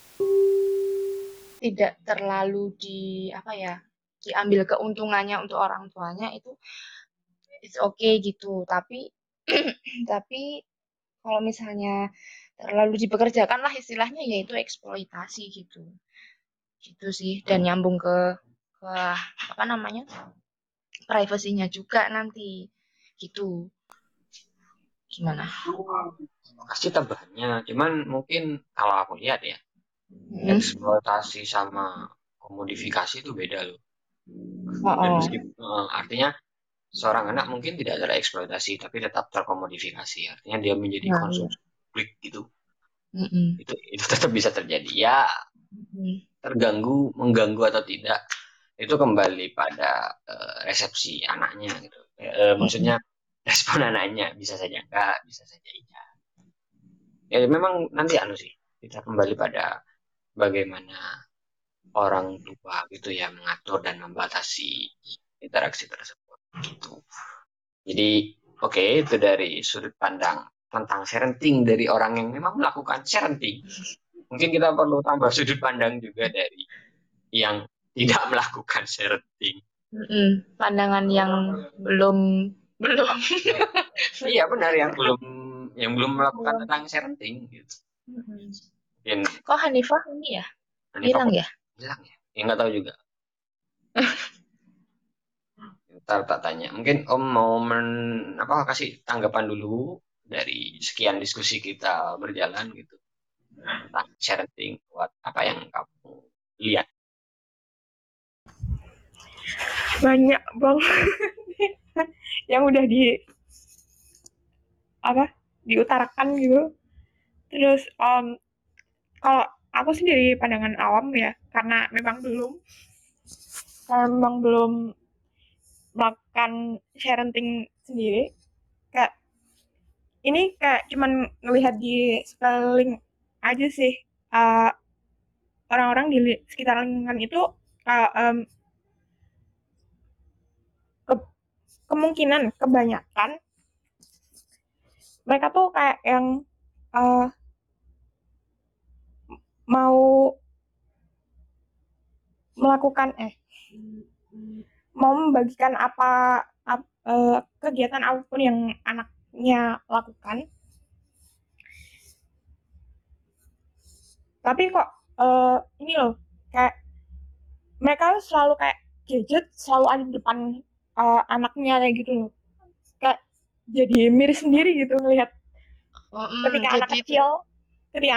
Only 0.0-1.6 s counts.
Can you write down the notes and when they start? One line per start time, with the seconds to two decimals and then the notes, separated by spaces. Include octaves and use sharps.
0.20 G4